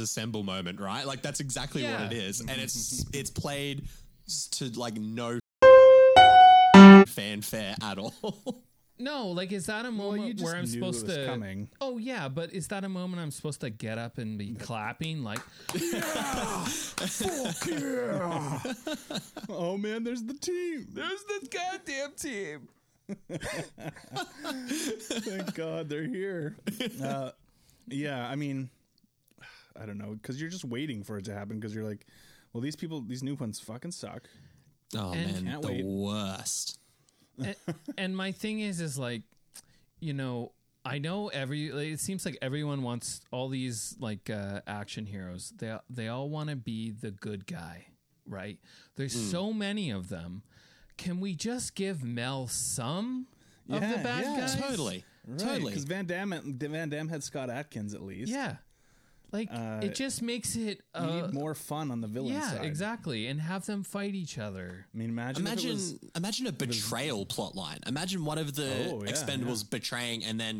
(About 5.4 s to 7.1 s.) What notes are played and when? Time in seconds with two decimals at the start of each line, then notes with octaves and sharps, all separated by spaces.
5.62 C5
6.16 F#5
6.74 G3